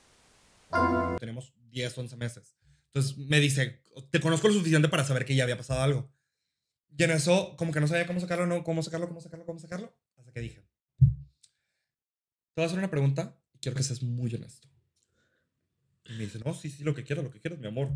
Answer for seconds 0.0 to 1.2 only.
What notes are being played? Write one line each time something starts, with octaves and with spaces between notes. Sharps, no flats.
F2 B3 E4 F4 F5